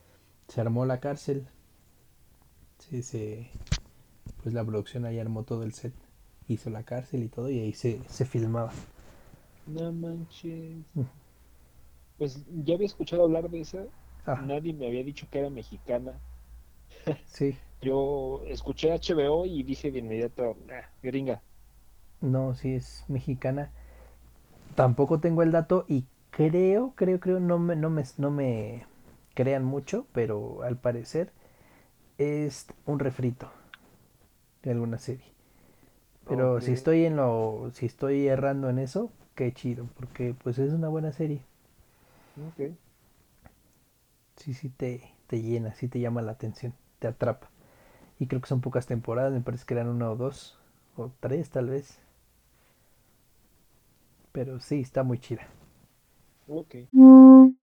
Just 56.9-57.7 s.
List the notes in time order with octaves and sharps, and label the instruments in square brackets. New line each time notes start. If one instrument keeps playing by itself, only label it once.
[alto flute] C4